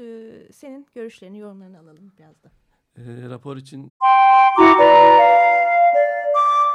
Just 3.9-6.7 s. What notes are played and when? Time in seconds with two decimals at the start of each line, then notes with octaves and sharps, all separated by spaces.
4.01 G5 C6
4.56 E4 F#4 A#5 D6
4.78 B4 D5 A#5
5.18 F5
5.94 D5
6.34 D6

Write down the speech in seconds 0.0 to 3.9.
E, senin görüşlerini, yorumlarını alalım biraz da. E, rapor için